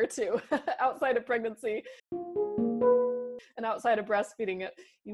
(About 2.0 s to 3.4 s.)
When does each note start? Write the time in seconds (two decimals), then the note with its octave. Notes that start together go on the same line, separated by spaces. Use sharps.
2.12 F4
2.36 G#4
2.58 A#3
2.81 B4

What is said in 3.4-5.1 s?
and outside of breastfeeding it. You